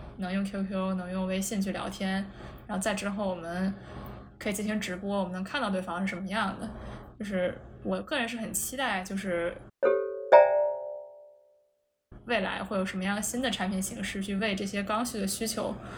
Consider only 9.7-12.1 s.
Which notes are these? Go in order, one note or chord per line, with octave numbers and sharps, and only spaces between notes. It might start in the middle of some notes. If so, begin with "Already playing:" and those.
G4 A4 C5 C#5
C5 D5 E5 G5 G#5 A#5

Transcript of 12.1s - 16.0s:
未来会有什么样新的产品形式去为这些刚需的需求